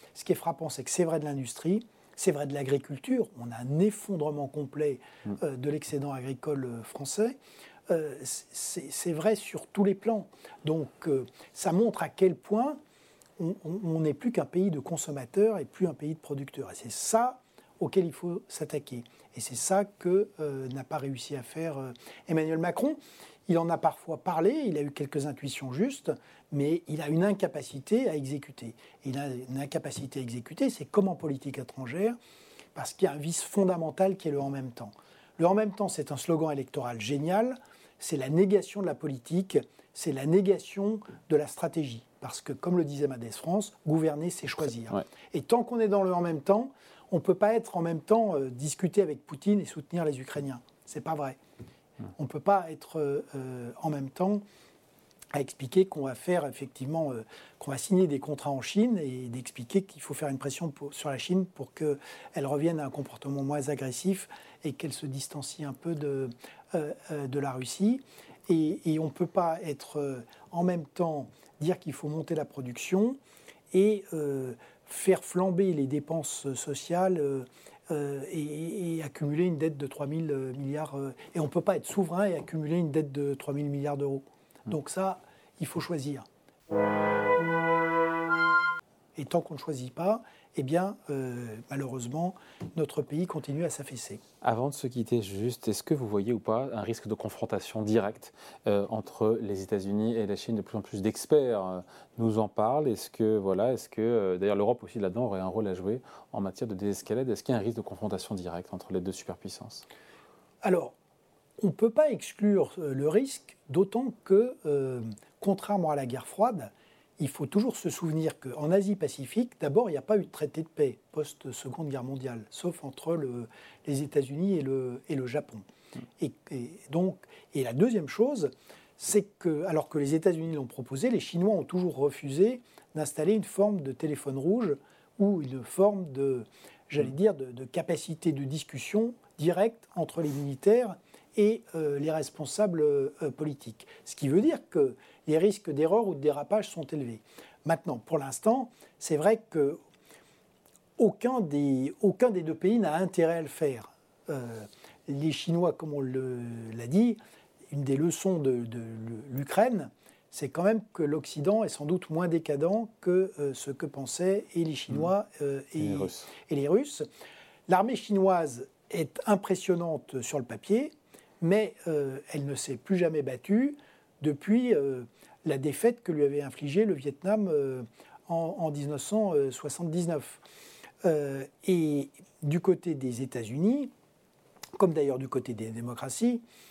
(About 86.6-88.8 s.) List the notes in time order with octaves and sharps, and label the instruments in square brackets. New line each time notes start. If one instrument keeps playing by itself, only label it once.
[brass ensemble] G#2 D#3 F3 [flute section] B4
[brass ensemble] E3
[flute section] C6 F6